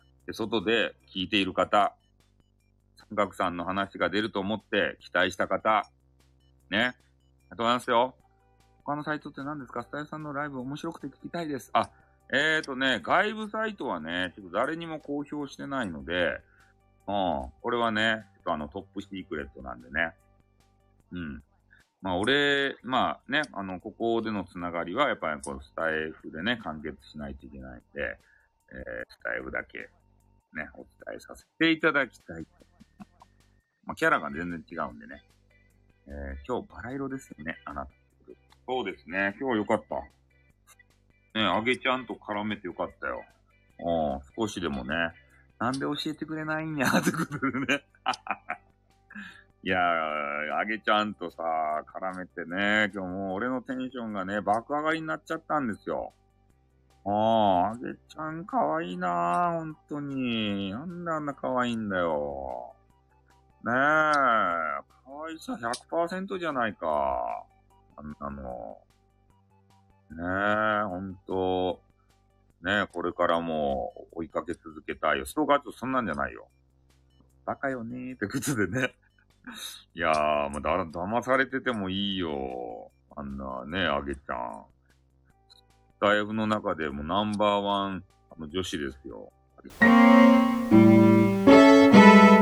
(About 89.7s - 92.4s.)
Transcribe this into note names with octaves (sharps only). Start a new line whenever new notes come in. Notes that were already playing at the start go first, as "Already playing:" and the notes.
A#3 C4 C#5 A#6
A2 G3
C#4 A4 E5
G3 G#3 A4 B4 E5